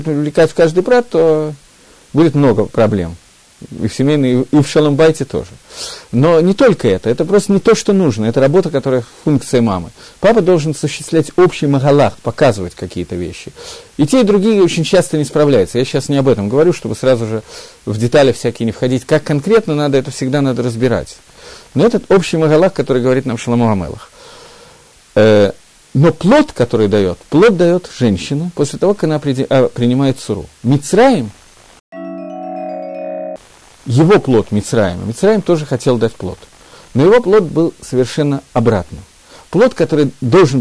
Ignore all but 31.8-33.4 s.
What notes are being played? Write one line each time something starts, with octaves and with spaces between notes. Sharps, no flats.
F#3 C#4 E4 E5
E5
D#5
F#5
E5
D#5
C#5
C#5
E5
D#5